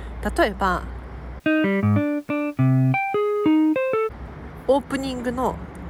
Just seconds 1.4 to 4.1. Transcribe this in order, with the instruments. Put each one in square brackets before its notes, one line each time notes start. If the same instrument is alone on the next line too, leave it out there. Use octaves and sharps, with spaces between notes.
[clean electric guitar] D#4
G3
G#2
D4
D4
C3
G5
G#4
D#4
C5
A4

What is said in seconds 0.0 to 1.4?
例えば